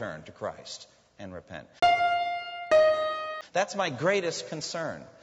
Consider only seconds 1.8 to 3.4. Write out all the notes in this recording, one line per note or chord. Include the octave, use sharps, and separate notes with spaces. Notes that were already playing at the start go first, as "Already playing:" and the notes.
F5
D#5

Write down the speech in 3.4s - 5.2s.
That's my greatest concern.